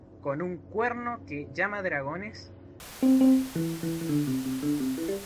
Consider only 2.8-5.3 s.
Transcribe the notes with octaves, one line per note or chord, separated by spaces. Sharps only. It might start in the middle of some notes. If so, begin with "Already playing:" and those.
C4
C4
E3
E3
E3
D3
C3
C3
D3
C3
E3
G3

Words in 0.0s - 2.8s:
con un cuerno que llama dragones,